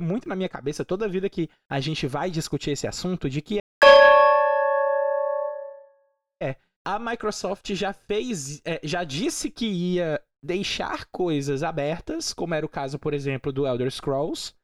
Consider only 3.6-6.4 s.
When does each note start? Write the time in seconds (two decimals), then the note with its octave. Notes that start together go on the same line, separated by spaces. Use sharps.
3.82 C#5 D5 A5 C#6 G#6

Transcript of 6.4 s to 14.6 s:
é a Microsoft já fez, é, já disse que ia deixar coisas abertas, como era o caso, por exemplo, do Elder Scrolls.